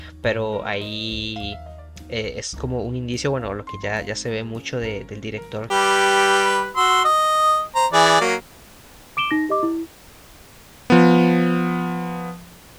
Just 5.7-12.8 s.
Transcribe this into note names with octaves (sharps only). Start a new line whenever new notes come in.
G3 G4 B4
F#4 C6 E6
D#5
C5 A#5
E3 G#4 D5
F#3 A#3
D6 D7 E7 G7
D#4 A#6
G4 D#5 D6
E4
F3 B3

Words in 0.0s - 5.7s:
pero ahí eh, es como un indicio, bueno, lo que ya, ya se ve mucho del director